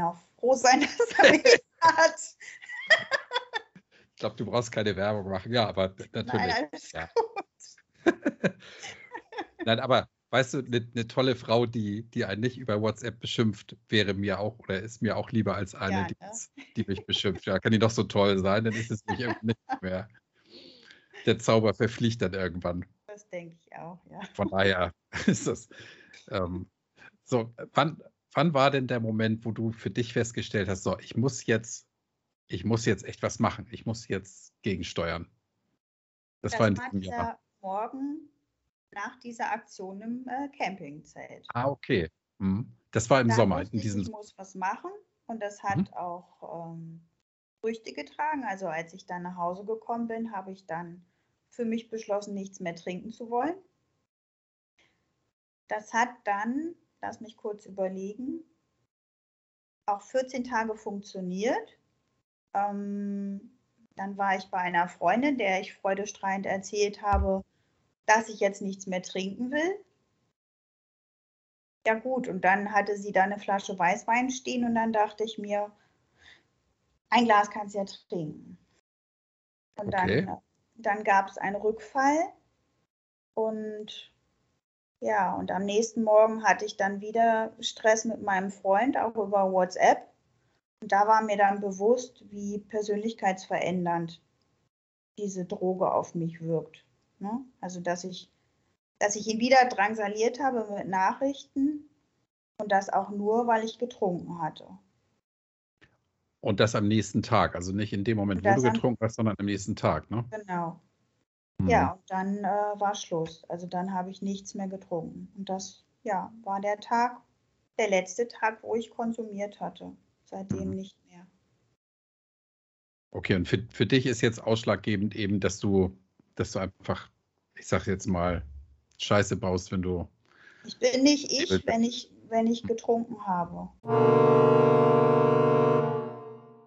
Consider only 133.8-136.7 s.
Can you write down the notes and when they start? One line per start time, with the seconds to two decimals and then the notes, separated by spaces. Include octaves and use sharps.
133.86 B2 D3 A#3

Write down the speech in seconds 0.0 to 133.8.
er auch froh sein, dass er mich hat. Ich glaube, du brauchst keine Werbung machen. Ja, aber natürlich. Nein, alles ja. gut. Nein, aber weißt du, eine ne tolle Frau, die, die einen nicht über WhatsApp beschimpft, wäre mir auch oder ist mir auch lieber als eine, ja, ne? die, mich beschimpft. Ja, kann die doch so toll sein, dann ist es nicht, nicht mehr. Der Zauber verfliegt dann irgendwann. Das denke ich auch, ja. Von daher ist das. Ähm, so, wann, wann war denn der Moment, wo du für dich festgestellt hast, so, ich muss jetzt, ich muss jetzt echt was machen, ich muss jetzt gegensteuern? Das, das war in diesem Jahr. Morgen nach dieser Aktion im äh, Campingzelt. Ah, okay. Hm. Das war im da Sommer. In diesem ich muss was machen und das hat hm. auch ähm, Früchte getragen. Also als ich dann nach Hause gekommen bin, habe ich dann für mich beschlossen, nichts mehr trinken zu wollen. Das hat dann, lass mich kurz überlegen, auch 14 Tage funktioniert. Ähm, dann war ich bei einer Freundin, der ich freudestrahlend erzählt habe, dass ich jetzt nichts mehr trinken will. Ja gut, und dann hatte sie da eine Flasche Weißwein stehen und dann dachte ich mir, ein Glas kannst du ja trinken. Und okay. dann, dann gab es einen Rückfall und ja, und am nächsten Morgen hatte ich dann wieder Stress mit meinem Freund, auch über WhatsApp. Und da war mir dann bewusst, wie persönlichkeitsverändernd diese Droge auf mich wirkt. Ne? Also, dass ich, dass ich ihn wieder drangsaliert habe mit Nachrichten und das auch nur, weil ich getrunken hatte. Und das am nächsten Tag, also nicht in dem Moment, wo du getrunken hast, sondern am nächsten Tag, ne? Genau. Mhm. Ja, und dann äh, war Schluss. Also dann habe ich nichts mehr getrunken. Und das, ja, war der Tag, der letzte Tag, wo ich konsumiert hatte. Seitdem mhm. nicht mehr. Okay, und für, für dich ist jetzt ausschlaggebend eben, dass du, dass du einfach, ich sag jetzt mal, Scheiße baust, wenn du. Ich bin nicht ich, wenn ich, wenn ich getrunken habe.